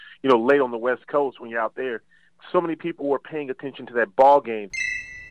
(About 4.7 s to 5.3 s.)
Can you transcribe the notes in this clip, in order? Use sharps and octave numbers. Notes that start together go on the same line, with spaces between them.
B6 C7 E7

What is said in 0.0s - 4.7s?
you know late on the West Coast when you're out there. So many people were paying attention to that ball game.